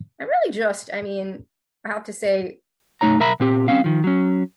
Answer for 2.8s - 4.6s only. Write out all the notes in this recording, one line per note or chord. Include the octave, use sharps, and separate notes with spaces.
B1 F#2 A3 D#4 C#5 A#5
B1 A#4 E5 A#5 B5
A#2 C4 G4
G3 C4 C#4 F5
D#3 F3
F#3 C#4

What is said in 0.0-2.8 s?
and really just, I mean, I have to say,